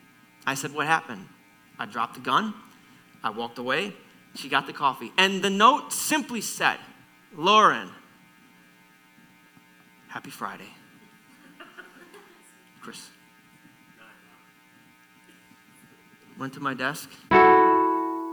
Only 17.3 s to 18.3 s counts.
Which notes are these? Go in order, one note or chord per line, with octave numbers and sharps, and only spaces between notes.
E4 F#4 A4